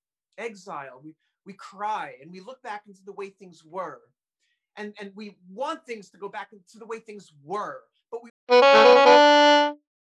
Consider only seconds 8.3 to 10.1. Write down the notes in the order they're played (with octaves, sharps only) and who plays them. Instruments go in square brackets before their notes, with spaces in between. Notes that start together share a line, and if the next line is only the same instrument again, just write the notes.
[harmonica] B3
C#4
A3
B3
C#4
B3 D4